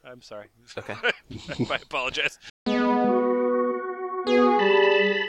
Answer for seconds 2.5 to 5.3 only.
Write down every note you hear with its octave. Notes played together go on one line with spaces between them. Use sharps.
G#3 B3
F#4
B3 G#4
G3 A5 B5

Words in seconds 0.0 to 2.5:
I'm sorry. Okay. I apologize.